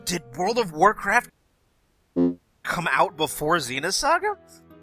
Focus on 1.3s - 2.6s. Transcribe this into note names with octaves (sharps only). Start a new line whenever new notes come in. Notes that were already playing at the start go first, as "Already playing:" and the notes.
F2